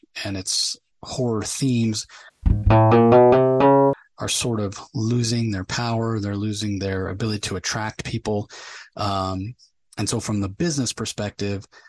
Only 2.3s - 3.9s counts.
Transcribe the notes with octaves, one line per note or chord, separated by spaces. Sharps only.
G2
G#2
G#2
A2
A#2
B2
C3
C#3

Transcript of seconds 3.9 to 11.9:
are sort of losing their power. They're losing their ability to attract people. Um, and so from the business perspective,